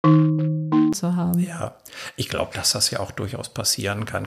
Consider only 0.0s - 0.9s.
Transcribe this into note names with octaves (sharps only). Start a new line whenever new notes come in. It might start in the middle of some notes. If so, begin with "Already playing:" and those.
D#3 D#4
D#3
A#3 D#4